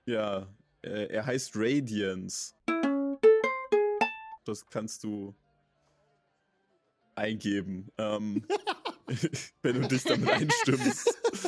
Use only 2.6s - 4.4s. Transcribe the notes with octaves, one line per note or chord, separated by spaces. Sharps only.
E4
C#4
A4
C5
G#4
A5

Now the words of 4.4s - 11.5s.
Das kannst du eingeben, ähm, wenn du dich damit einstimmst.